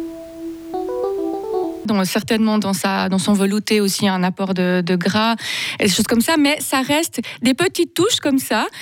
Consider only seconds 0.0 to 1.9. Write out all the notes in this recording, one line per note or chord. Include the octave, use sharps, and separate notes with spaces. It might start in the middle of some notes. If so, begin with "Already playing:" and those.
Already playing: E4
F#4
B4
G4
E4
G4
A4
F#4
E4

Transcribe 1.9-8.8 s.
Dans, certainement dans sa dans son velouté aussi un apport de, de gras et des choses comme ça. Mais ça reste des petites touches comme ça.